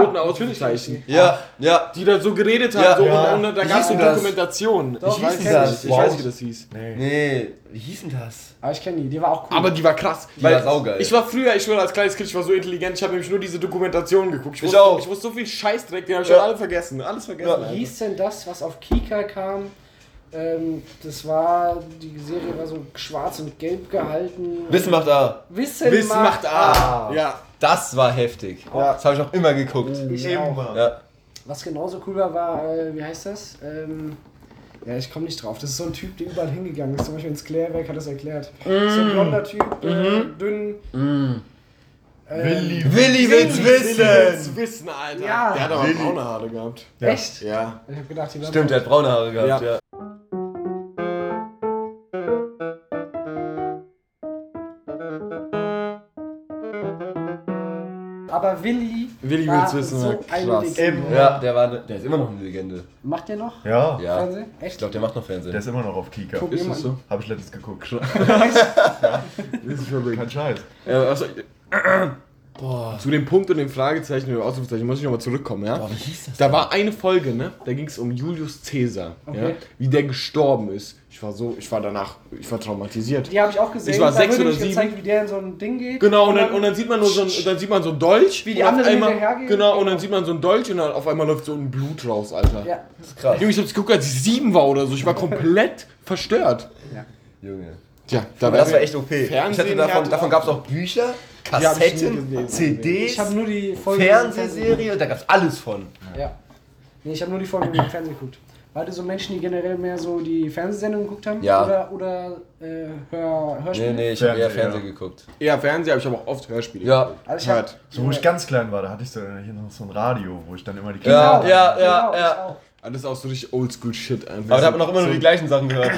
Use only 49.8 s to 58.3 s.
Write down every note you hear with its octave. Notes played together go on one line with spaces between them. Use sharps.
G4
G#3 G#4
F#3 F#4
F4
F#3 F#4
F3 G#3 G#4
G#4
A3 A4
A3 A4
F#3
F3
E3 A#3 A#4
E3
E3 D4 D5
E4 E5
D#3
F4 F5
F#4 F#5
D#4 D#5
E4 E5
D3 D#4 D#5
E3
D#3
G#3 G#4
E3
D#4
E3 G#3 E4
D#4
D#4
A3
G#3
E3 G3 E4
F3
F#3
E3 E4
F3
E3 F#3 F#4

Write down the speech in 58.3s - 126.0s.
Aber Willi, Willi war will's wissen, so ja, eine. Legende. Ja, der, war, ne- der ist immer noch eine Legende. Macht der noch Ja, Ja. Fernsehen? Ich Echt? glaube, der macht noch der Fernsehen. ist immer noch auf Kika. Guck Ist das so? Habe ich letztens geguckt. Das ist verrückt. Kein Scheiß. Ja, also, Zu dem Punkt und dem Fragezeichen oder Ausrufezeichen muss ich nochmal zurückkommen, ja? Boah, wie hieß das? Da war eine Folge, ne? Da ging es um Julius Caesar, ja? Okay. Wie der gestorben ist. Ich war so, ich war danach, ich war traumatisiert. Die habe ich auch gesehen. Ich war Da sechs oder nämlich gezeigt, sieben. wie der in so ein Ding geht. Genau, und dann, und dann sieht man nur so ein, dann sieht man so ein Dolch. Wie die und auf anderen einmal, hinterhergehen. Genau, und dann sieht man so ein Dolch und dann auf einmal läuft so ein Blut raus, Alter. Ja, Krass. Junge, ich hab's geguckt, als ich sieben war oder so. Ich war komplett verstört. Junge. Tja, da das war echt OP. Ich Fernsehen hatte davon, davon ab. gab es auch Bücher, Kassetten, gesehen. CDs, ich habe nur die Folge. Fernsehserie, da gab es alles von. Ja. Nee, ich habe nur die Folge im Fernsehen geguckt. War das so Menschen, die generell mehr so die Fernsehsendungen geguckt haben? Ja. Oder, oder äh, Hör, Hörspiele? Nee, nee, ich habe eher Fernsehen, Fernsehen ja. geguckt. Ja, Fernseher, aber ich habe auch oft Hörspiele. Ja. Also ich hab. So, wo ich ganz klein war, da hatte ich so, hier noch so ein Radio, wo ich dann immer die Ja, Kinder- ja, Genau, ja, ja. Ah, Das ist auch so richtig oldschool-Shit einfach. Aber da hat man auch immer nur die gleichen Sachen gehört.